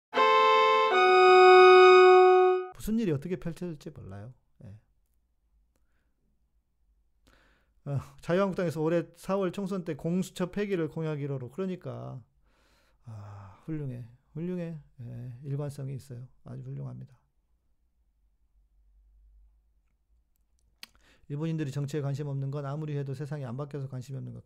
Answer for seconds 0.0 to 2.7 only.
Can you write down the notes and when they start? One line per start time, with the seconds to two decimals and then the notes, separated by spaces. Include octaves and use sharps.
0.13 A4 C5
0.93 F#4 F#5 D#6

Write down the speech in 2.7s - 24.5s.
무슨 일이 어떻게 펼쳐질지 몰라요. 예. 어, 자유한국당에서 올해 4월 총선 때 공수처 폐기를 공약이로 그러니까 아, 훌륭해. 훌륭해. 예, 일관성이 있어요. 아주 훌륭합니다. 일본인들이 정치에 관심 없는 건 아무리 해도 세상이 안 바뀌어서 관심이 없는 것.